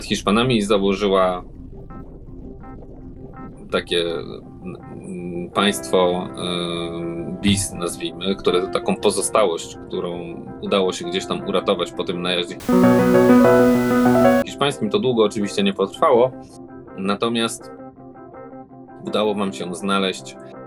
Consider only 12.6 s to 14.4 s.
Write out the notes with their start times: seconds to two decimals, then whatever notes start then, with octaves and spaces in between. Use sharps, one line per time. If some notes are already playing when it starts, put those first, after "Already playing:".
12.69 F#3 B3
12.83 B2 C#5
12.98 F#3 B3 B4
13.14 B2 C#5
13.29 B3 B4
13.40 C#5
13.44 B2 B4 E5
13.59 B3
13.75 B2
13.91 B3
14.05 B2 F#5
14.15 E5
14.21 B3 C#5 F#5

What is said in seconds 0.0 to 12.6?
Hiszpanami i założyła takie mm, państwo yy, bis, nazwijmy, które taką pozostałość, którą udało się gdzieś tam uratować po tym najeździe